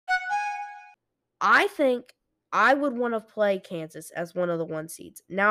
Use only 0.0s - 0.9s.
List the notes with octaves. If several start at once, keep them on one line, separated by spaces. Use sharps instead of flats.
F#5
G#5